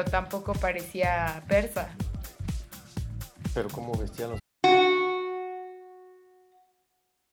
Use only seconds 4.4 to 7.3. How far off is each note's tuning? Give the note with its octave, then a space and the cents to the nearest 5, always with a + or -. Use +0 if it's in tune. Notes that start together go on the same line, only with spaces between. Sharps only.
F#4 -10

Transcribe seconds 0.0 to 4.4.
tampoco parecía persa. Pero cómo vestían los